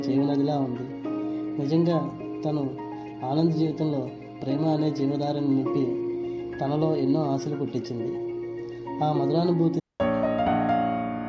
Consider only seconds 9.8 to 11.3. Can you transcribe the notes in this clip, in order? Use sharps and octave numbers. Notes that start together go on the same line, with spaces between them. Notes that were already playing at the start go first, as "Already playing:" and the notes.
A#1 C#5
D#5
F5
A#1 F#5
F5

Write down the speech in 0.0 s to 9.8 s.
జీవనదిలా ఉంది. నిజంగా తను ఆనంద జీవితంలో ప్రేమ అనే జీవధారని నింపి తనలో ఎన్నో ఆశలు పుట్టించింది. ఆ మధురానుభూతి